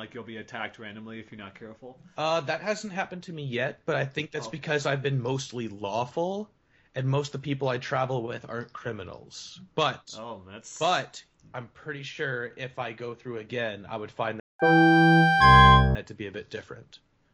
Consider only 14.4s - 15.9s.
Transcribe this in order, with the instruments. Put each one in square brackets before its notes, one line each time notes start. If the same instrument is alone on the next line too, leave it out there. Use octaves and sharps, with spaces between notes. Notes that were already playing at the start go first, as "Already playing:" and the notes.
[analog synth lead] E3 [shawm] G5
[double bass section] C2 [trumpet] C6 [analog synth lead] G#6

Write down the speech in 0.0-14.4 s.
Like you'll be attacked randomly if you're not careful. Uh, that hasn't happened to me yet, but I think that's Oh. because I've been mostly lawful, and most of the people I travel with aren't criminals. But Oh, that's but I'm pretty sure if I go through again, I would find